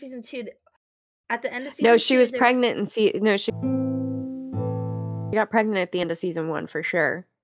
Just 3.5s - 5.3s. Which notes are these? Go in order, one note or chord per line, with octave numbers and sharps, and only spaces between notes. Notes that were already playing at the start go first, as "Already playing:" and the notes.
Already playing: A2 E3
C4
A2 E3